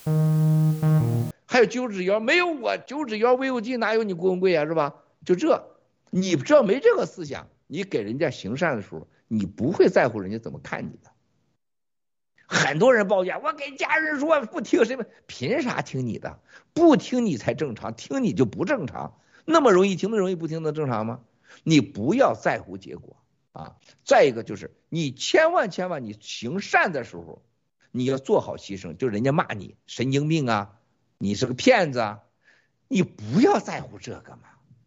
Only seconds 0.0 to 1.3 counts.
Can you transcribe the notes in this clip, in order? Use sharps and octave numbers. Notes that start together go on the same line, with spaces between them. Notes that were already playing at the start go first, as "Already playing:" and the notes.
D#3
D#3
A#2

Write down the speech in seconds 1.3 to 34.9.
还有九指妖，没有我九指妖魏有忌，哪有你郭文贵啊？是吧？就这，你只要没这个思想，你给人家行善的时候，你不会在乎人家怎么看你的。很多人抱怨，我给家人说不听谁们，凭啥听你的？不听你才正常，听你就不正常。那么容易听的容易，不听的正常吗？你不要在乎结果啊！再一个就是，你千万千万，你行善的时候，你要做好牺牲，就人家骂你神经病啊。你是个骗子啊！你不要在乎这个嘛，